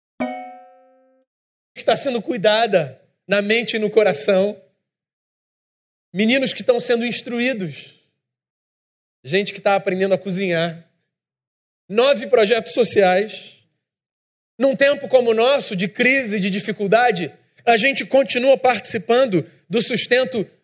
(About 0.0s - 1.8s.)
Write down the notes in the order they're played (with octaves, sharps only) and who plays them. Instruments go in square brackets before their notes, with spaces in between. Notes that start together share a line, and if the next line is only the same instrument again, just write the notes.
[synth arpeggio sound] B3 C#7 [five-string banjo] C4 D#5 F#5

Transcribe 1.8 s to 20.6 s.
que está sendo cuidada na mente e no coração, meninos que estão sendo instruídos, gente que está aprendendo a cozinhar. Nove projetos sociais. Num tempo como o nosso, de crise, de dificuldade, a gente continua participando do sustento